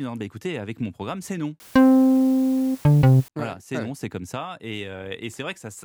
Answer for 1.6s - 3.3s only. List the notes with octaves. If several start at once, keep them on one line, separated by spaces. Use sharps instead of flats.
C4
D3
C3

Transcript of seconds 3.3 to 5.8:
Voilà, c'est ouais. non, c'est comme ça. Et, euh, et c'est vrai que ça,